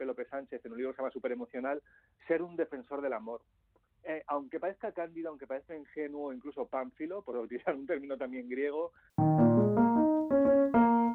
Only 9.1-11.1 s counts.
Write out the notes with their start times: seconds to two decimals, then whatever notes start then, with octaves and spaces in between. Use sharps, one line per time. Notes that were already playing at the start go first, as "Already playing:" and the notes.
9.18 D#3
9.38 A#2
9.57 G#3
9.77 A#3
9.96 D#4
10.31 C#4
10.45 C#4
10.74 A#3